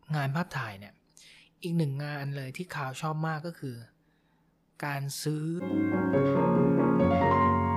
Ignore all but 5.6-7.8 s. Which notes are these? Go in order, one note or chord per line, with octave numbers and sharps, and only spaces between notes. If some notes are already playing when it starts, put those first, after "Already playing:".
Already playing: G#2 F#3 C#4 C5
G#2
F#3 C#4
C#3 C#5
F3 A#3 C#4
C#3
F3 A#3 C#4
F#2 C#5
F5
C#3 F#3 A#3 A#5
C6
F#2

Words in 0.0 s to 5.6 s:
งานภาพถ่ายเนี่ย อีกหนึ่งงานเลยที่ Karl ชอบมากก็คือ การซื้อ